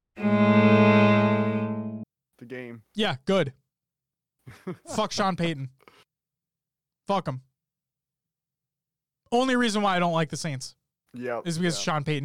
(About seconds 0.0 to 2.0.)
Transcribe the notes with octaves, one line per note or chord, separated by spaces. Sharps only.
A2 G#3 A3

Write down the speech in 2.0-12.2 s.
the game. yeah, good. Fuck Sean Payton. Fuck him. Only reason why I don't like the Saints Yep. is because Sean Payton.